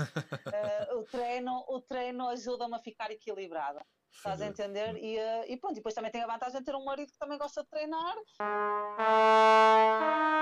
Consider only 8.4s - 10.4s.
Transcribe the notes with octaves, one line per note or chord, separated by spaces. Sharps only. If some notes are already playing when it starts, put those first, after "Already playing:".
Already playing: G#3
A3
D#4